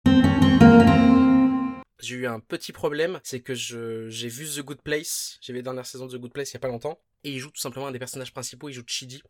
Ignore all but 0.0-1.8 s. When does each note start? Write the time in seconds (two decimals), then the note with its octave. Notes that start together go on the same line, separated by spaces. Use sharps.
0.06 C4
0.24 C#4
0.42 C4
0.61 A#3
0.80 C#4
0.87 C4